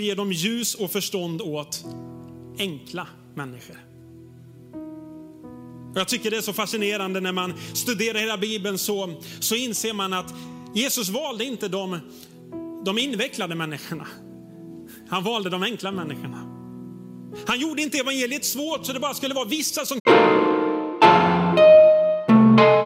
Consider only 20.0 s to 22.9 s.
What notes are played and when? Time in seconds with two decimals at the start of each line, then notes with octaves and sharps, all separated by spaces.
20.07 D#4 F4 F#4 A4 A#4 C5
21.02 F2 D#3 F4 G#4 E5 A5
21.57 D#5
22.28 C2 A3
22.58 A4 D#5 G#5 C6